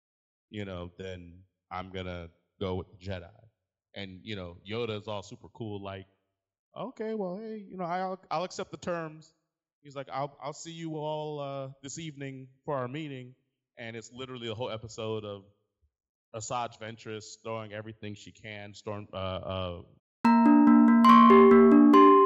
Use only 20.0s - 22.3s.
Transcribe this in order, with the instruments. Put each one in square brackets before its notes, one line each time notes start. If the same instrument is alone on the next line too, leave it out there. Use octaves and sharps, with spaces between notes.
[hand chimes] A#3 A#5
D4
A#3
A#3
C6
A#3 C#6
G4
A#3
D4
G4 C6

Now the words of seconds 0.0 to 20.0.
you know, then I'm gonna go with the Jedi. And you know, Yoda's all super cool, like, okay, well, hey, you know, I'll I'll accept the terms. He's like, I'll I'll see you all uh, this evening for our meeting, and it's literally a whole episode of Asajj Ventress throwing everything she can, storm uh, uh,